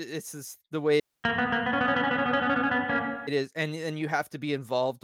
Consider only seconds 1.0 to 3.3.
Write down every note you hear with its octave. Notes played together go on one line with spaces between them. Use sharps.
A#3
B3
A#3
B3
C#4
B3
C#4
B3
C#4
B3
C#4
B3
C#4
B3
C#4
B3
C#4
B3
A#3 C#4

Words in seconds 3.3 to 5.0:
it is. And and you have to be involved